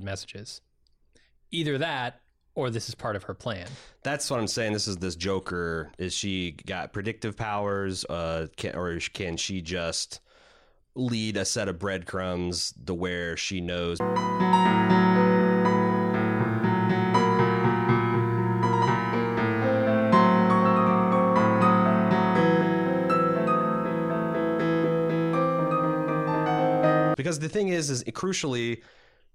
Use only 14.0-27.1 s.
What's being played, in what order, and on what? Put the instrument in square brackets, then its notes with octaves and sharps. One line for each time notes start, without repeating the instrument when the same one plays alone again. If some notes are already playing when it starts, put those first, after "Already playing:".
Already playing: [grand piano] A2 F#3 B3 C6
B3 B5
F#3
A#5
A2
F#3
B3
A2
A2 B5
B3
A2
A#2
F#3
F#3
A#3 B5
A#2
A#2
A#2
A#2
F#3
A#3 B5
A#5
B5
A#2
A#3
A2
C4
A3
F#3 C6
A2
C#6
C4 E6
D#6
F#3 D6
C4 C#6
A2 B5
F#3 D#6
A3
F#3
E3
E3
C4
E3 E6
A3
D#6
A3
E3
A3
E3
E3
E3
E3
C4 D6
D#3
D#6
D#3
D#3 D6
A5
D#3
F#5
C4
D#3 D#5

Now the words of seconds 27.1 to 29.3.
Because the thing is, is crucially,